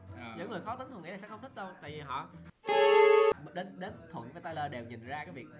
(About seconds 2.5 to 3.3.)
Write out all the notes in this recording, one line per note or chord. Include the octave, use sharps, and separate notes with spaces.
G#4 A4 C#5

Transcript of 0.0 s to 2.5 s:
Ờ. những người khó tính thường nghĩ là sẽ không thích đâu tại vì họ